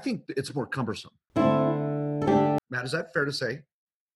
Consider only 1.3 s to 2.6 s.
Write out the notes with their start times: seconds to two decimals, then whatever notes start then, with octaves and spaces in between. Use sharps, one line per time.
1.36 D3 A3 C4 E4
2.22 A4
2.27 D3 A3 D4 G4